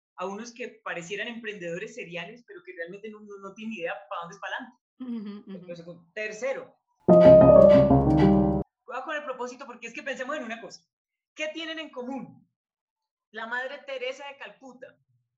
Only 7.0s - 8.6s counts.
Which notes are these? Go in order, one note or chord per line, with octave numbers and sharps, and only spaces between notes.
F3 D#5
C#2 D#5
C#2 D#5
D5
G3 C#5
D5
C#2
C#2
D#3
G3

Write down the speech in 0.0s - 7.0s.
a unos que parecieran emprendedores seriales, pero que realmente no, no, tienen idea para dónde es para adelante. tercero,